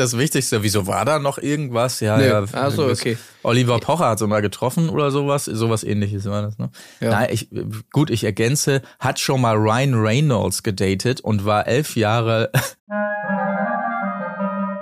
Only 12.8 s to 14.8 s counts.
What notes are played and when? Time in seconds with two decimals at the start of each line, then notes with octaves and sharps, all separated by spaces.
12.90 G#3 G#5
13.09 G#5
13.23 F3
13.27 G3 G#5
13.37 F3 G5
13.46 G3 F5
13.55 G#3 G5
13.64 A#3 G#5
13.77 G5
13.83 A#3
13.89 F5
14.02 G3 D#5
14.20 F3
14.39 G3
14.57 G3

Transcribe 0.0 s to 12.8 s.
das Wichtigste. Wieso war da noch irgendwas? Ja, Nö. ja. Ach so, okay. Oliver Pocher hat so mal getroffen oder sowas, sowas ähnliches war das, ne? Nein, ich, gut, ich ergänze, hat schon mal Ryan Reynolds gedatet und war elf Jahre